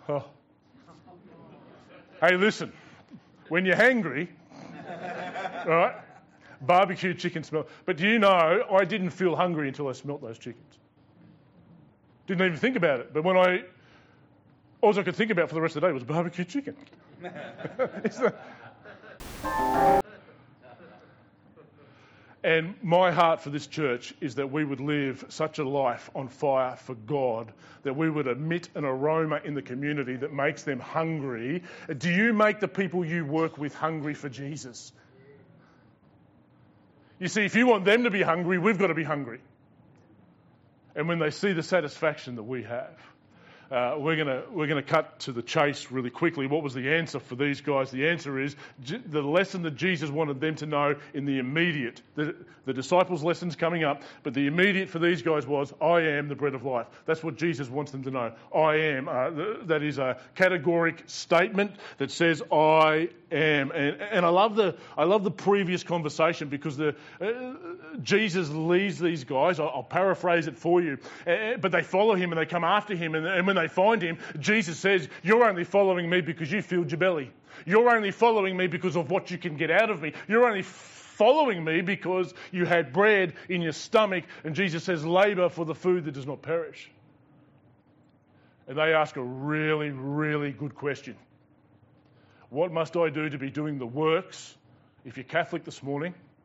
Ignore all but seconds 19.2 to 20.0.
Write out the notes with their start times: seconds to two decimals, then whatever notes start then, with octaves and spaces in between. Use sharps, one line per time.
19.43 D#4 C5 A5
19.58 C3
19.74 C#3 E3 G4
19.85 F#3 G3 D#4 D5